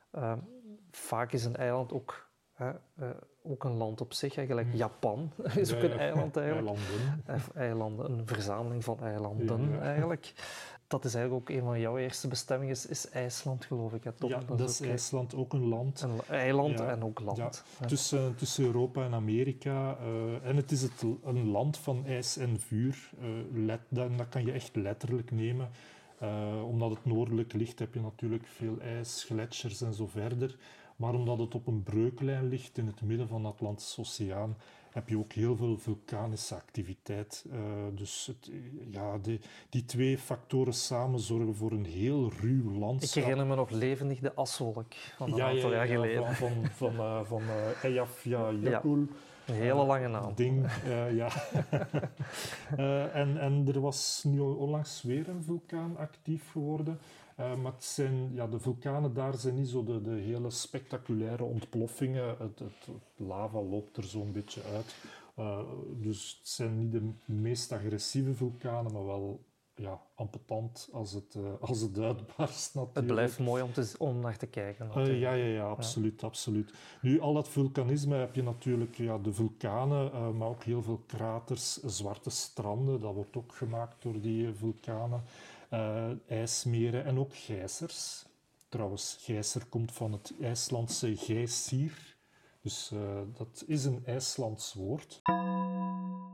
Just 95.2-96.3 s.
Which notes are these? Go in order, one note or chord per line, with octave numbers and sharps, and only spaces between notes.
F#3 B5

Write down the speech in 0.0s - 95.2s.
Vaak is een eiland ook ook een land op zich, eigenlijk. Mm. Japan is ook een eiland eigenlijk. Eilanden. eilanden. Een verzameling van eilanden ja. eigenlijk dat is eigenlijk ook een van jouw eerste bestemmingen, is, is IJsland, geloof ik. Hè, Ja, dat, is, IJsland ook een land. Een eiland en ook land. Ja. Tussen, tussen Europa en Amerika. Uh, en het is het, een land van ijs en vuur. Uh, let, dat, dat, kan je echt letterlijk nemen. Uh, omdat het noordelijk ligt, heb je natuurlijk veel ijs, gletsjers en zo verder. Maar omdat het op een breuklijn ligt in het midden van de Atlantische Oceaan, heb je ook heel veel vulkanische activiteit. Uh, dus het, ja, die, die twee factoren samen zorgen voor een heel ruw landschap. Ik herinner me nog levendig de aswolk van een ja, aantal ja, jaar geleden. Van, van, van, uh, van uh, Eyjafjallajökull. Een hele lange naam. Ding, uh, ja. uh, en, en er was nu onlangs weer een vulkaan actief geworden. Uh, maar het zijn, ja, de vulkanen daar zijn niet zo de, de hele spectaculaire ontploffingen. Het, het lava loopt er zo'n beetje uit. dus het zijn niet de meest agressieve vulkanen, maar wel ja, ampetant als het, uh, als het uitbarst natuurlijk. Het blijft mooi om, te, om naar te kijken. Uh, ja, ja, ja, absoluut, ja. absoluut. Nu, al dat vulkanisme heb je natuurlijk ja, de vulkanen, uh, maar ook heel veel kraters, zwarte stranden. Dat wordt ook gemaakt door die vulkanen. ijsmeren en ook gijzers. Trouwens, gijzer komt van het IJslandse gijsier. Dus uh, dat is een IJslands woord.